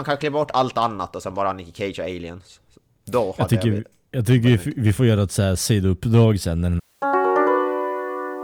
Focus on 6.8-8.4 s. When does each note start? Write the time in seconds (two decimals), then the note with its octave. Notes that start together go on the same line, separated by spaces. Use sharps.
7.02 C#4
7.13 F#4
7.24 A#4
7.36 D4
7.47 B4